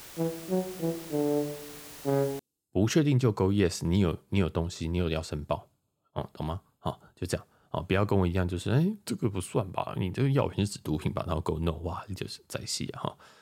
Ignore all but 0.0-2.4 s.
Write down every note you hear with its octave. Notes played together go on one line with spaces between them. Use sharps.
E3
F#3
E3
D3
C#3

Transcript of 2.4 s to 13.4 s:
不确定就勾 yes。你有你有东西，你有要申报哦，懂吗？好，就这样啊，不要跟我一样，就是哎，这个不算吧？你这个药品是指毒品吧？然后勾 no，哇，你就是在戏啊哈。